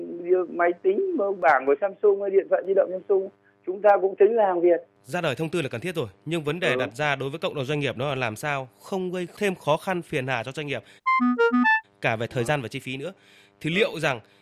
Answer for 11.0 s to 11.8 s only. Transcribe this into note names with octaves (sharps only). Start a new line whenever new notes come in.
C6
B3
A#4
B3
A5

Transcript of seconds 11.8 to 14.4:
cả về thời gian và chi phí nữa. Thì liệu rằng